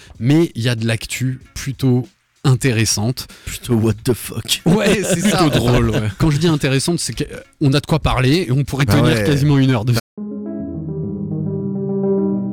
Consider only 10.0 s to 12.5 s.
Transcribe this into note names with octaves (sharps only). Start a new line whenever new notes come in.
G#3
C#4
E4
E2
D#3
G3
G#2
D#3
D#3
G3
C#3
G3
G3
G3
D#4
B2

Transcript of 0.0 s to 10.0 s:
Mais il y a de l'actu plutôt intéressante. Plutôt what the fuck. Ouais, c'est Plutôt drôle, ouais. Quand je dis intéressante, c'est qu'on a de quoi parler et on pourrait Bah tenir ouais. quasiment une heure dessus.